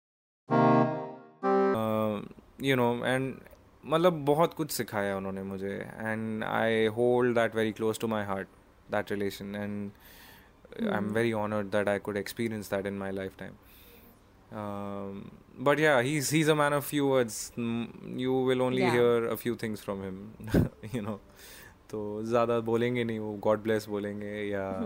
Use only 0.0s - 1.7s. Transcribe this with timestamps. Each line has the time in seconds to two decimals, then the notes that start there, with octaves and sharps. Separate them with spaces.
0.49 C3 D#3 A#3
1.43 G3 C4 G4